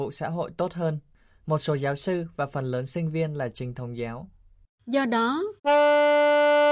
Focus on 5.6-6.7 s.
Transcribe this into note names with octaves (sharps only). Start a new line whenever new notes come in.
D4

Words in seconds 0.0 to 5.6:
vụ xã hội tốt hơn. Một số giáo sư và phần lớn sinh viên là trình thống giáo. Do đó,